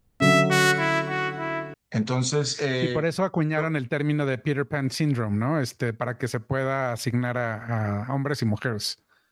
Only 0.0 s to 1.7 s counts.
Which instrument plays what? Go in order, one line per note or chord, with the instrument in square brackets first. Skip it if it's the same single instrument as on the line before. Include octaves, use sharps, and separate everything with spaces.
[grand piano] D3 F#3 C#4 [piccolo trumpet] E5
[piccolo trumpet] F#4
E4
F#4
E4